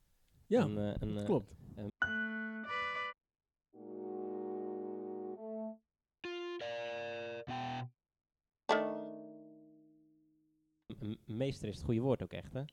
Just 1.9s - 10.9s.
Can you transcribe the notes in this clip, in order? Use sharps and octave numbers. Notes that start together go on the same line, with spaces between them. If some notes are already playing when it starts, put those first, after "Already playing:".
A3 F#6
B4 D5
A#2 G#3 D#4 F#4
A3
F4
A#4 D5
B2 B3 G5
D#3 A3 D4